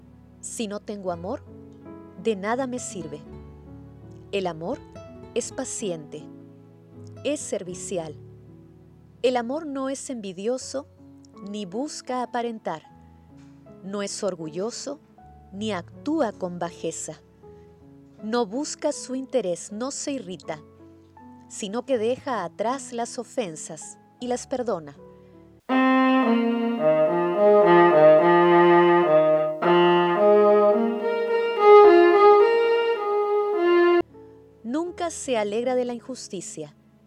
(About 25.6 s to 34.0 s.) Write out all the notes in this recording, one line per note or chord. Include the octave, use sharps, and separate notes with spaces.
C4
A#3
D#3
F3
G#3
F3
D#3
F3
D#3
F3
G#3
A#3
A#4
A#4
G#4
F4
G#4
A#4
G#4
F4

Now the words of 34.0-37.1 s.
Nunca se alegra de la injusticia,